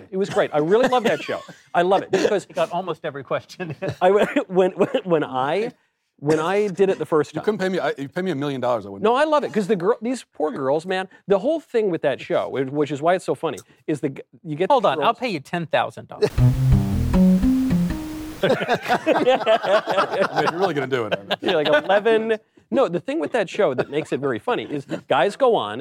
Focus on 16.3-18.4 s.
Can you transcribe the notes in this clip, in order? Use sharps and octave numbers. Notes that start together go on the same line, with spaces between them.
B2
C3
G2
E1
F#3
C4
F3
D#4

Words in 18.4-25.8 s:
I mean, you're really going to do it. I mean. You're like 11. No, the thing with that show that makes it very funny is guys go on